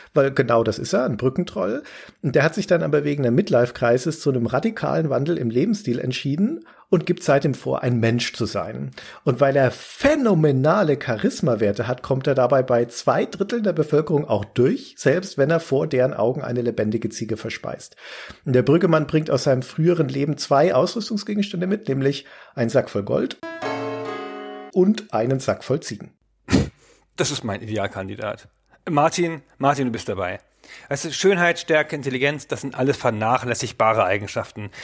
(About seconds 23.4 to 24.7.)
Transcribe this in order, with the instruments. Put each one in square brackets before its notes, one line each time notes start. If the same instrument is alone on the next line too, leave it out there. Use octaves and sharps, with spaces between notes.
[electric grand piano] E4
[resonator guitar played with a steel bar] A#2 A4 [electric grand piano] C#4 D#5 F#5
[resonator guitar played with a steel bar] G#3 F#4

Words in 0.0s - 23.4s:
weil genau das ist er, ein Brückentroll. Und der hat sich dann aber wegen der Midlife-Crisis zu einem radikalen Wandel im Lebensstil entschieden und gibt seitdem vor, ein Mensch zu sein. Und weil er phänomenale Charismawerte hat, kommt er dabei bei zwei Dritteln der Bevölkerung auch durch, selbst wenn er vor deren Augen eine lebendige Ziege verspeist. Der Brüggemann bringt aus seinem früheren Leben zwei Ausrüstungsgegenstände mit, nämlich einen Sack voll Gold